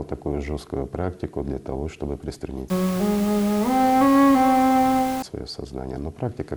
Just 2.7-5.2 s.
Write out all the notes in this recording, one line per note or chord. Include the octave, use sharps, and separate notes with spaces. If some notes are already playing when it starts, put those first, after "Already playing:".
Already playing: F#3
G#3
C4
C#4
C4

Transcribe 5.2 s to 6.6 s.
свое сознание. Но практика